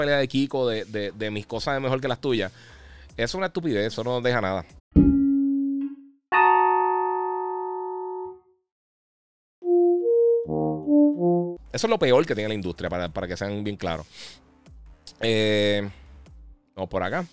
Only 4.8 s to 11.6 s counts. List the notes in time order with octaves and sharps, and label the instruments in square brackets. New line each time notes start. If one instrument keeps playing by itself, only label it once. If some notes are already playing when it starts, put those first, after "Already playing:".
[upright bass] C#4
[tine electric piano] F#4 A5 A#5 D#6
[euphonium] F4
A#4
D#2
D4
F3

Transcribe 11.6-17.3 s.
Eso es lo peor que tiene la industria, para, para que sean bien claros. Eh, vamos por acá.